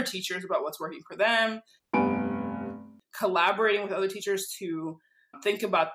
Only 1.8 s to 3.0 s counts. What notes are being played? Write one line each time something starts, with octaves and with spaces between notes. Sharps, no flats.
F1 G2 B3 G#5 D7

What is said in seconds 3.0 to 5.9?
collaborating with other teachers to think about